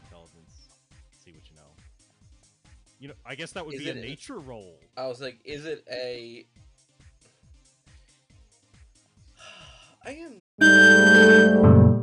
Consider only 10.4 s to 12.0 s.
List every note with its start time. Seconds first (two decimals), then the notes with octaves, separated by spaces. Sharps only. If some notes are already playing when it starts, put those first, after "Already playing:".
10.61 G#2 G3 A3 D#4 G6
11.15 A4
11.63 F#2 A#2 C#3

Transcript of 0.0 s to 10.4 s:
intelligence, see what you know. You know, I guess that would Is be a nature roll. I was like, is it a. I am